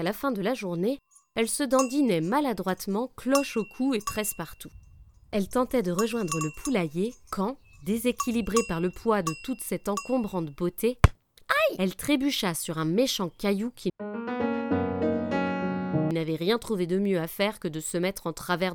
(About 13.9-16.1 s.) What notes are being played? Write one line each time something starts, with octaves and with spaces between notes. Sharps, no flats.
G#3
A#3
B3
A#3 C#4
F#2 B3
A#3 D#4
F#3 C#4
F#3
D#3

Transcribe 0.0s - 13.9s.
la fin de la journée, elle se dandinait maladroitement, cloche au cou et tresse partout. Elle tentait de rejoindre le poulailler quand, déséquilibrée par le poids de toute cette encombrante beauté, elle trébucha sur un méchant caillou qui